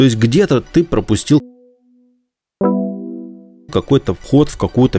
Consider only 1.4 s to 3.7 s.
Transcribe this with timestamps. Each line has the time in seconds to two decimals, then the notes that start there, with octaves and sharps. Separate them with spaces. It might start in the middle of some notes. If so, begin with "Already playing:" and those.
Already playing: B3
2.61 G3 B3 E4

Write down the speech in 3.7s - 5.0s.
какой-то вход в какую-то